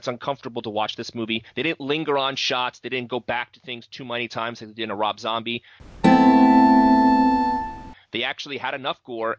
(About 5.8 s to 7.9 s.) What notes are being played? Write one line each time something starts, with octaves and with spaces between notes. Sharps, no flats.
A3 B3 C4 E4 A5